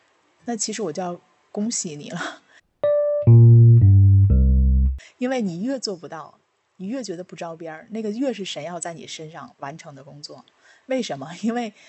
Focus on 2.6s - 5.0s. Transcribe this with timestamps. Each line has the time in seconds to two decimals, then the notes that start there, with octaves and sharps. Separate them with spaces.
2.84 D5
3.27 A#2
3.82 G2
4.30 C2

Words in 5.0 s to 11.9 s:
因为你越做不到，你越觉得不着边儿，那个越是神要在你身上完成的工作。为什么？因为